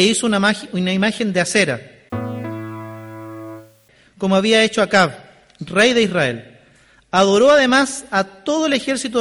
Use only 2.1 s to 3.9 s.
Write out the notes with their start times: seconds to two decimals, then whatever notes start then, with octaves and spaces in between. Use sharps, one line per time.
2.12 A2 B3
2.44 E4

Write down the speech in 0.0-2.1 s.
hizo una, una imagen de acera,